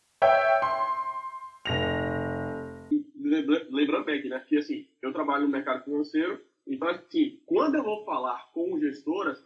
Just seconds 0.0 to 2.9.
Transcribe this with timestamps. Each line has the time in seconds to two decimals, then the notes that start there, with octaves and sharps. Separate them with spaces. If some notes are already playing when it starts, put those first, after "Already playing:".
0.22 C#5 E5 G5
0.62 C6
1.65 F1 A#6 F7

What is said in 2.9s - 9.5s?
lembra- lembrando bem aqui, né? Que assim, eu trabalho no mercado financeiro, então, assim, quando eu vou falar com gestoras,